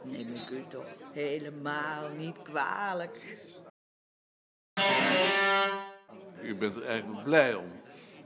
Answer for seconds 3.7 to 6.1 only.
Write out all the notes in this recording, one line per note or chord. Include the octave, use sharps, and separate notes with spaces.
G3
C3
G2
F#3
G3